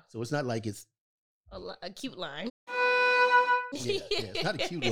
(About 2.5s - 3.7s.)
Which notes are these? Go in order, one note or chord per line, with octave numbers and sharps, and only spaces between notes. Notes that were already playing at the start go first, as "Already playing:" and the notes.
B4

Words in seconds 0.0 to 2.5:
So it's not like it's A, li- a cute line.